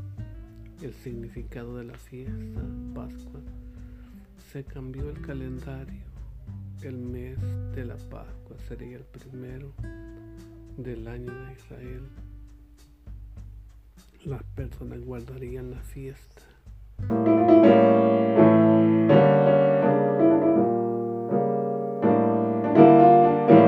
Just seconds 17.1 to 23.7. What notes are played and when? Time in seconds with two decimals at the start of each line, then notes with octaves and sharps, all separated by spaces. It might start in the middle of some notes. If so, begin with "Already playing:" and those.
Already playing: A2 G3 A#3
17.26 E4
17.37 F4
17.48 E4
17.63 A2 G3 A#3 C#4
18.36 A2 E3 A3
19.09 D3 G3 A#3 C#4
19.46 C#4
19.82 C#3 G3 A#3 D4
20.19 E4
20.30 D4
20.42 E4
20.55 A#2 G3 A#3
21.29 C#3 G3 A#3
22.02 A2 G3 A#3 D4
22.64 D4
22.75 D3 G3 A#3 E4
22.99 F4
23.24 D4
23.48 A2 E3 G3 A#3 C#4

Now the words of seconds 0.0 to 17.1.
El significado de la fiesta, Pascua, se cambió el calendario. El mes de la Pascua sería el primero del año de Israel. Las personas guardarían la fiesta,